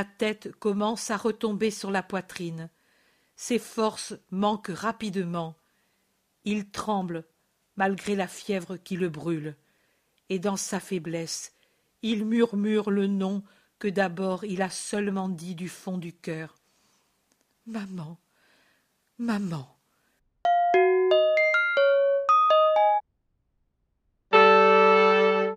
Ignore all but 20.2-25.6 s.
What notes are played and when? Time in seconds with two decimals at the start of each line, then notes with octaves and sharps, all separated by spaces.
20.45 F5
20.74 F#4
21.11 D#5
21.37 C7
21.54 F6
21.77 C#5
22.29 D#6
22.50 D#5
22.76 G#5
24.33 G3 A4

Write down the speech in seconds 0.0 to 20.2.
tête commence à retomber sur la poitrine. Ses forces manquent rapidement. Il tremble, malgré la fièvre qui le brûle, et dans sa faiblesse, il murmure le nom que d'abord il a seulement dit du fond du cœur. Maman, maman.